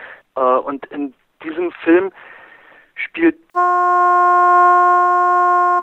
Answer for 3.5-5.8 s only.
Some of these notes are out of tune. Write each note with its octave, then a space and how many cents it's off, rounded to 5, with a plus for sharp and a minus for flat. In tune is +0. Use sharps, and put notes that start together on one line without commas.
F4 +35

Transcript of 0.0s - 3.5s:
Äh, und in diesem Film spielt